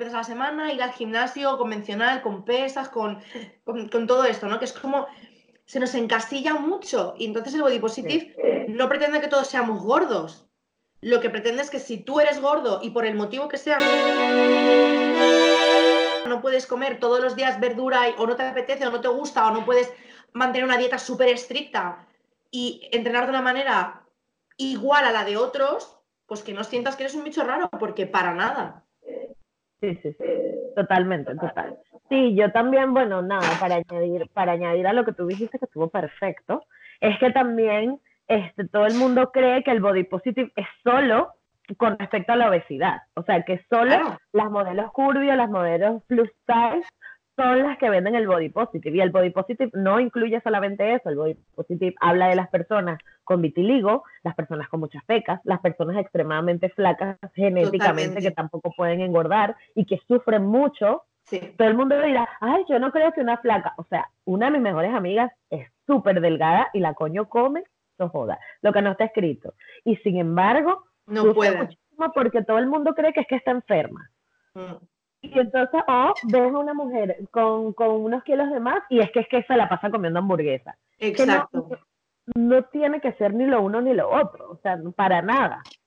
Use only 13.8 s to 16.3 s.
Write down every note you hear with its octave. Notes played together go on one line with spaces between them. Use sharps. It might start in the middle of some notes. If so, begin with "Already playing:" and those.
Already playing: B3 D4 F#4 C#5 F#5
B3 D4 F#4
E4 B4 D5 G5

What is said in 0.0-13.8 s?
veces a la semana, ir al gimnasio convencional, con pesas, con, con, todo esto, ¿no? Que es como se nos encasilla mucho y entonces el body positive no pretende que todos seamos gordos. Lo que pretende es que si tú eres gordo y por el motivo que sea